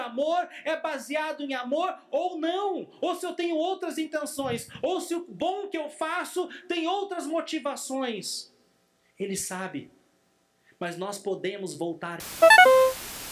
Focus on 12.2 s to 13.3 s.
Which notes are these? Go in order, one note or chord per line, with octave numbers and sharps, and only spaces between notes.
E5
A5
F#5
C5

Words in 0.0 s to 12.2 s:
amor, é baseado em amor ou não, ou se eu tenho outras intenções, ou se o bom que eu faço tem outras motivações. Ele sabe. Mas nós podemos voltar